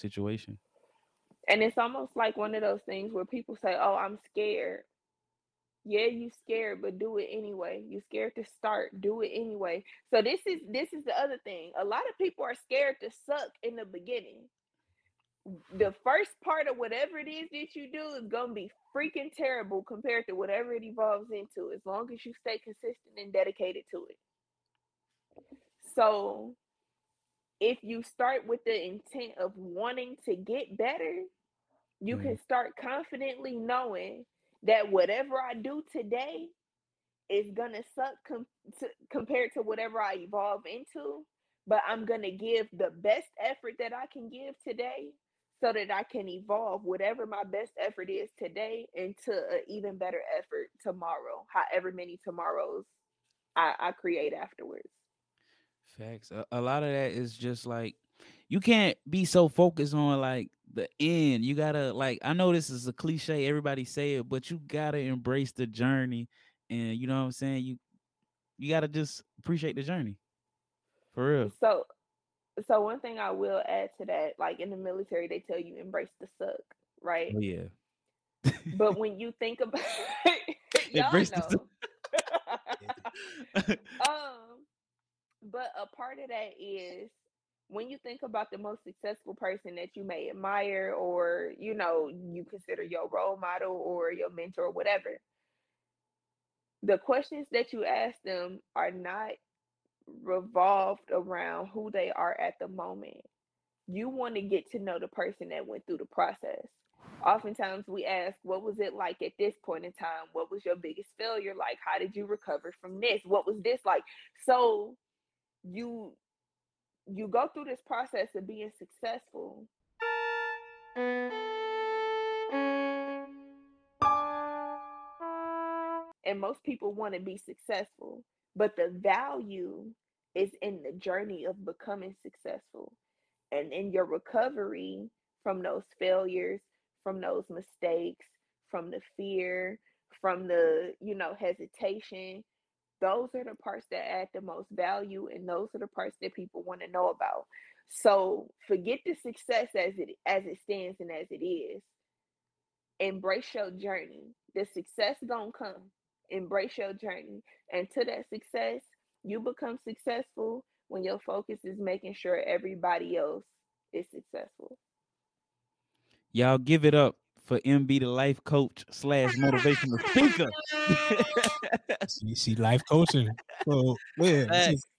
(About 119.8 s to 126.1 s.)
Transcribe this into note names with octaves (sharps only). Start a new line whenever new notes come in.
A#4 A5
B3
A4
C#4
D4 G#5 D6
E4